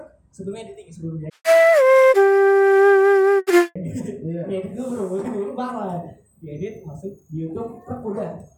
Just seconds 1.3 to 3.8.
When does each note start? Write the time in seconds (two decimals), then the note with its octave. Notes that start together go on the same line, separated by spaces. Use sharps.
1.46 E5
1.81 C5
2.15 G4
3.47 G4
3.51 F4